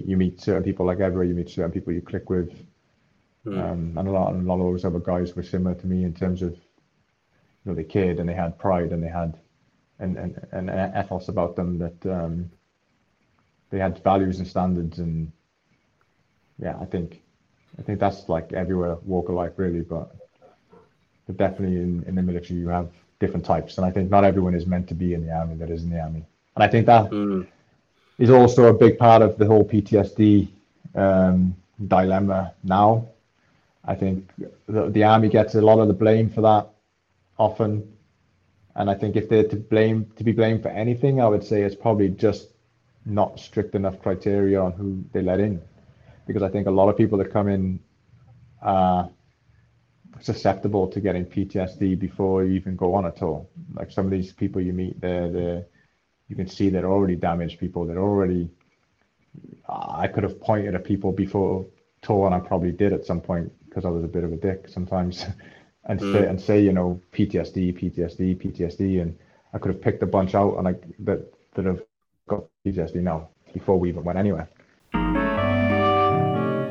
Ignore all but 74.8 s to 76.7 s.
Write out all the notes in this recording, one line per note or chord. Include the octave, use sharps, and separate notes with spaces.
G1 F3 G#3 A#3 D#4 A#5
G#3 A3 C#4 A4 C#5
G2 B3 D5 E5
D#4 G4 F#5 D6
A2 C#3 F3 D#5
C3 A3 C#4